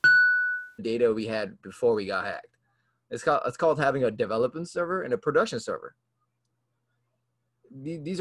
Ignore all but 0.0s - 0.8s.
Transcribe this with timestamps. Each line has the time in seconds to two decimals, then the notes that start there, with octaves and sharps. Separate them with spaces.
0.04 F#6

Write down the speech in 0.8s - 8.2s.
data we had before we got hacked. It's called it's called having a development server and a production server. These